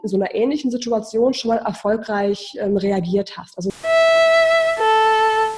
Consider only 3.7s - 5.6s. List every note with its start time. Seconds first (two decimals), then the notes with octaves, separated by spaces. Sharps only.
3.87 E5
4.79 A4